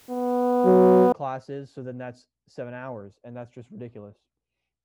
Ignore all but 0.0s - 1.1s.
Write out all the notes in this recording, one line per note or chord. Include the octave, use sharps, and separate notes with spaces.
B3
F#3